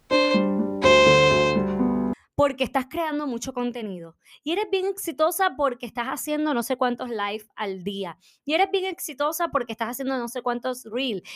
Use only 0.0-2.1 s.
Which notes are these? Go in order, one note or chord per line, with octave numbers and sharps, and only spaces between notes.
D4 C5
G3
G3
D2 C5
D3
D2
G3
B3